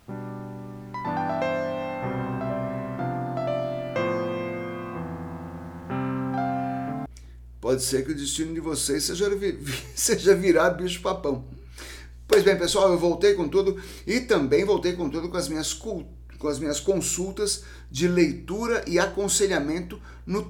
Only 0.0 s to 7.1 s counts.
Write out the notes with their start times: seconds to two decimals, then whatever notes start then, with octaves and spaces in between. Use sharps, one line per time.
0.08 B2 G3 D4
0.94 B5
1.05 G2 E3 B3 D4 A5
1.17 G5
1.29 E5
1.42 C5
2.02 C2 B2 G3 C4
2.41 E5
2.50 D5
2.99 C3 F3 B3 D4 F5
3.37 E5
3.47 D5
3.96 A2 F3 B3 C5
4.93 F2 E3 B3
5.90 C3 G3 C4
6.34 G5
6.38 F5
6.87 D3 A3 C4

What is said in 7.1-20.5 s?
Pode ser que o destino de vocês seja, seja virar bicho-papão. Pois bem, pessoal, eu voltei com tudo e também voltei com tudo com as minhas, com as minhas consultas de leitura e aconselhamento no